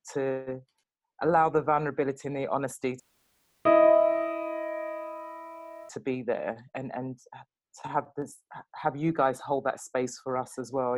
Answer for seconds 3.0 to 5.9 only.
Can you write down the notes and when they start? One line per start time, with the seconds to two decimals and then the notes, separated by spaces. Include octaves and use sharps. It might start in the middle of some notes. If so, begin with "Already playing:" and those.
3.65 E4 D#5